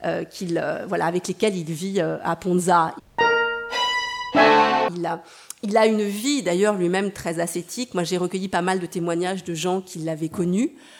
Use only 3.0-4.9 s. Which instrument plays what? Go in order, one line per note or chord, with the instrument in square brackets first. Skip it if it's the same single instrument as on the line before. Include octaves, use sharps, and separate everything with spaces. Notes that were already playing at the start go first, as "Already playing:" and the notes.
[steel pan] A#4 A#5
[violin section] B5
[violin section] A3 C4 F#4 [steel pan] D4 E5 G#5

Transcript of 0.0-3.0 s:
qu'il, voilà, avec lesquels il vit à Ponza.